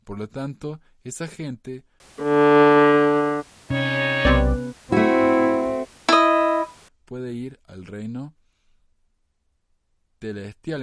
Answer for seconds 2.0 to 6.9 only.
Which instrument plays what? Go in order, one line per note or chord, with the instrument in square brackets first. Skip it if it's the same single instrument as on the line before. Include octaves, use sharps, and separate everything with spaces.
[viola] D3
[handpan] C3 C#4 [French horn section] G3 D#4 C#5
[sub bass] B1 [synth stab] C3 C4 D5 [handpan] B3 B4
[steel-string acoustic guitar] A3 F#4 [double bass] C4 [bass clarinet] E4
[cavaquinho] E4 D#5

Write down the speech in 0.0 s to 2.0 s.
Por lo tanto, esa gente